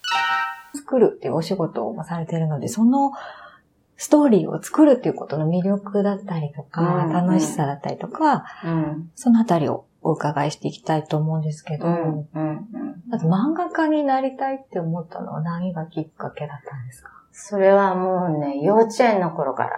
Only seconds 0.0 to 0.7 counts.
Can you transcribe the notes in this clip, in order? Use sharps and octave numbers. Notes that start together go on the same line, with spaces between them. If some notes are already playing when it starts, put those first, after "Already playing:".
G5 A#5 E6 F#6